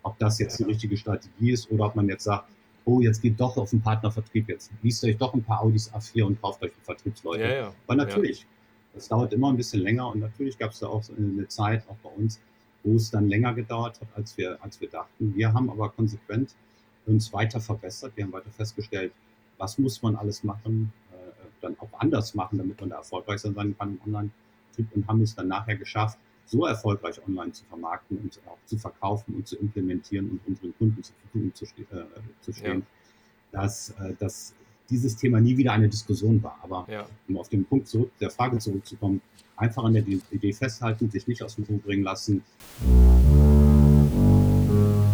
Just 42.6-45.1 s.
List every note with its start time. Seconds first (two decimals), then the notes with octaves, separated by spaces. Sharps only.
42.81 B1
43.30 D2
44.13 G1
44.67 G#2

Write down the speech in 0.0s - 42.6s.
Ob das jetzt die richtige Strategie ist oder ob man jetzt sagt, oh, jetzt geht doch auf den Partnervertrieb, jetzt liest euch doch ein paar Audis A4 und kauft euch Vertriebsleute. Ja. Weil natürlich, das dauert immer ein bisschen länger und natürlich gab es da auch eine Zeit, auch bei uns, wo es dann länger gedauert hat, als wir, als wir dachten. Wir haben aber konsequent uns weiter verbessert. Wir haben weiter festgestellt, was muss man alles machen, äh, dann auch anders machen, damit man da erfolgreich sein kann im Online-Typ und haben es dann nachher geschafft, so erfolgreich online zu vermarkten und auch zu verkaufen und zu implementieren und unseren Kunden zur Verfügung zu, ste äh, zu stehen, ja. dass, äh, dass dieses Thema nie wieder eine Diskussion war. Aber ja. um auf den Punkt zurück, der Frage zurückzukommen, einfach an der Idee festhalten, sich nicht aus dem Ruhe bringen lassen,